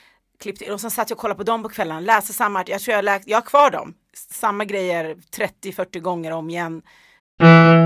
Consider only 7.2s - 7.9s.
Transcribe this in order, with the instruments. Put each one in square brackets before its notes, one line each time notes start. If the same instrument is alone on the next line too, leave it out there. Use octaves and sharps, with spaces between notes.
[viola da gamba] E3